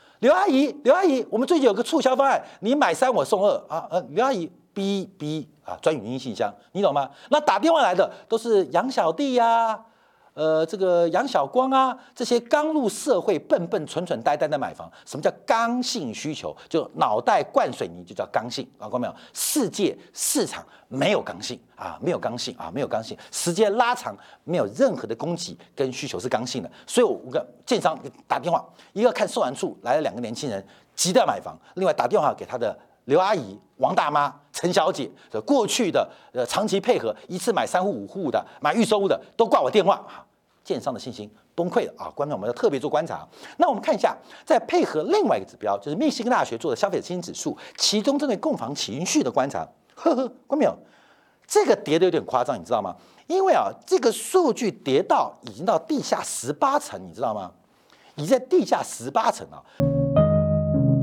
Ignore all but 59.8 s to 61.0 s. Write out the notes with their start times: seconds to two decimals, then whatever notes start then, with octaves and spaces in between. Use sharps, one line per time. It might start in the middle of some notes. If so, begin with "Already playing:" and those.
Already playing: C#2 C3 D#3 A#3 C#4 C#5
60.16 F2 D#3 G#3 D#5
60.74 C3 D#3 G#3 C#4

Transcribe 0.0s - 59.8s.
刘阿姨，刘阿姨，我们最近有个促销方案，你买三我送二啊。呃，刘阿姨，B B 啊，专语音信箱，你懂吗？那打电话来的都是杨小弟呀。呃，这个杨晓光啊，这些刚入社会、笨笨蠢蠢呆呆的买房，什么叫刚性需求？就脑袋灌水泥就叫刚性，看到没有？世界市场没有刚性啊，没有刚性啊，没有刚性。时间拉长，没有任何的供给跟需求是刚性的。所以，我个建商打电话，一个看售完处来了两个年轻人，急着买房；另外打电话给他的刘阿姨、王大妈、陈小姐，过去的呃长期配合，一次买三户五户的，买预售屋的，都挂我电话建商的信心崩溃了啊！观众，我们要特别做观察。那我们看一下，再配合另外一个指标，就是密西根大学做的消费者信心指数，其中针对购房情绪的观察。呵呵，观众没有？这个跌的有点夸张，你知道吗？因为啊，这个数据跌到已经到地下十八层，你知道吗？已在地下十八层啊！